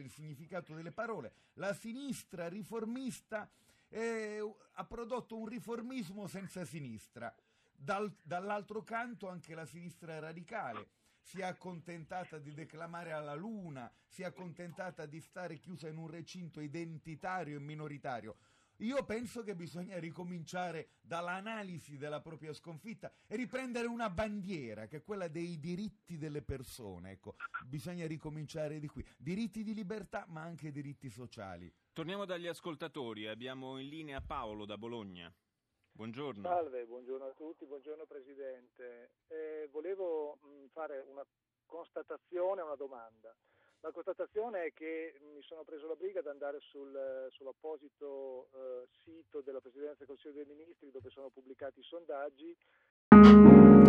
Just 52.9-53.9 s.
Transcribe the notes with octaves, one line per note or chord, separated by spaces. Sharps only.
D#2 G#3
D3 F#3 A#3 C#4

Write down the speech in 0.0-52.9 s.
il significato delle parole. La sinistra riformista eh, ha prodotto un riformismo senza sinistra. Dal, dall'altro canto anche la sinistra radicale si è accontentata di declamare alla luna, si è accontentata di stare chiusa in un recinto identitario e minoritario. Io penso che bisogna ricominciare dall'analisi della propria sconfitta e riprendere una bandiera che è quella dei diritti delle persone. Ecco, bisogna ricominciare di qui. Diritti di libertà, ma anche diritti sociali. Torniamo dagli ascoltatori. Abbiamo in linea Paolo da Bologna. Buongiorno. Salve, buongiorno a tutti, buongiorno Presidente. Eh, volevo mh, fare una constatazione e una domanda. La constatazione è che mi sono preso la briga di andare sul, sull'apposito eh, sito della Presidenza del Consiglio dei Ministri dove sono pubblicati i sondaggi